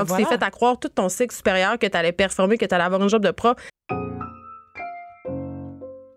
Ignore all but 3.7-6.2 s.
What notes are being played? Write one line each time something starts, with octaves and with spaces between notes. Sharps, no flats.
A#1 F2 G#4 F#5 D#6 D#7
E6
F5 C7 D7
F#1 C5
C5